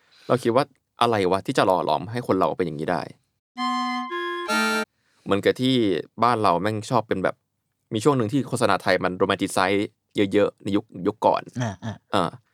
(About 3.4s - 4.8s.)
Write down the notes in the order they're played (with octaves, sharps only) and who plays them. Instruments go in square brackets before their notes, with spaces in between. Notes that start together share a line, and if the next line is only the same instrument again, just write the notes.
[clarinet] B3 [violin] C6
[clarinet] F4 [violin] G#6
[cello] A3 D#4 [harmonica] A4 F6 [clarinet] D#5 [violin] G5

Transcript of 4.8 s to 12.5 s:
เหมือนกับที่บ้านเราแม่งชอบเป็นแบบมีช่วงหนึ่งที่โฆษณาไทยมันโรแมนติไซส์เยอะๆในยุคยุคก่อนอ่าอ่าอ่า